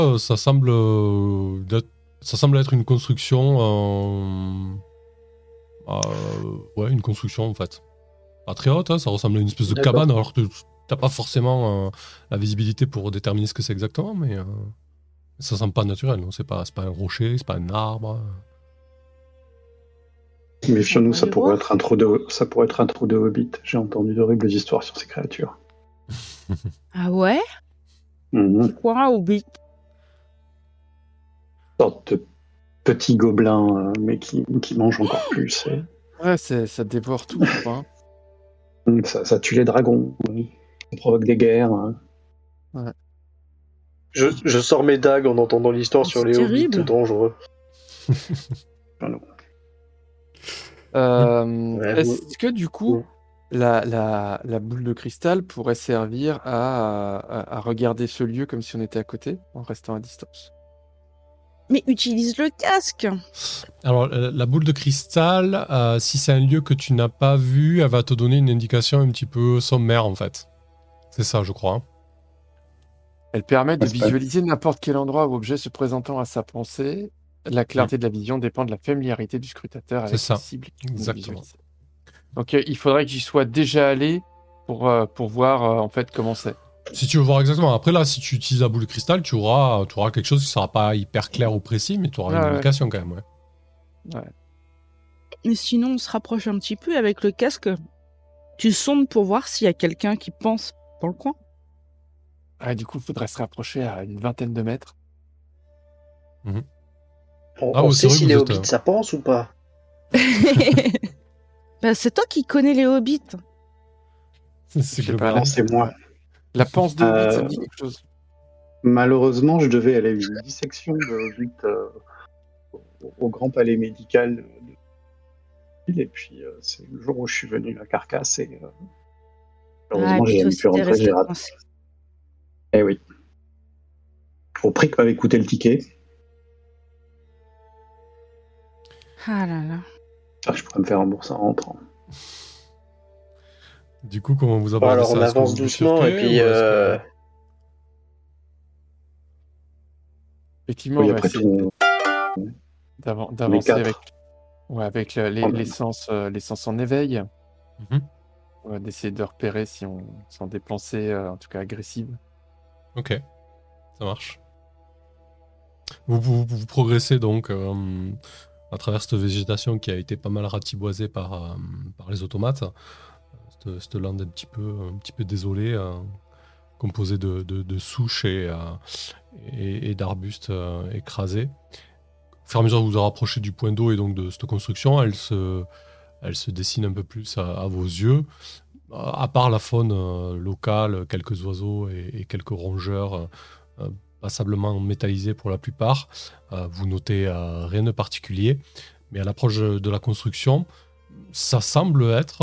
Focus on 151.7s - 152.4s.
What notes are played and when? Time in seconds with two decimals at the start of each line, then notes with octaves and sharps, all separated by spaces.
151.81 G4 F5
151.99 D#5
152.05 D4 F5